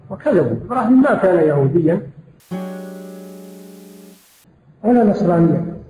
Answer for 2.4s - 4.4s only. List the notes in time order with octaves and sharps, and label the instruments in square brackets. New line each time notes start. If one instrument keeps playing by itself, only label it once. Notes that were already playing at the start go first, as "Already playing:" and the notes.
[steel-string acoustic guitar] F#3 G#3 D4 G4 C#5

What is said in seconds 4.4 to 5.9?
ولا نصرانيا.